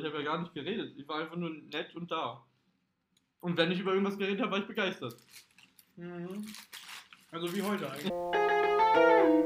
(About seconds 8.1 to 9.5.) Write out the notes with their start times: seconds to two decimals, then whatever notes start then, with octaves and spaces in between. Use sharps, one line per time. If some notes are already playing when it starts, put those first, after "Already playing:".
Already playing: F3
8.34 G#4
8.49 G#4
8.64 G#4
8.79 A4
8.94 E3 A#4
9.09 A4
9.24 D#4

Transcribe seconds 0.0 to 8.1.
Ich habe ja gar nicht geredet. Ich war einfach nur nett und da. Und wenn ich über irgendwas geredet habe, war ich begeistert. mhm. also wie heute eigentlich.